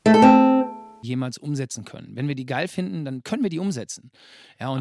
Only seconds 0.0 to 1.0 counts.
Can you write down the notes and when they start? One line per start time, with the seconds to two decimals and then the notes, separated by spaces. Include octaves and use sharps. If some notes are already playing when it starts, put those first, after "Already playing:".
0.06 A3
0.14 A4
0.22 C4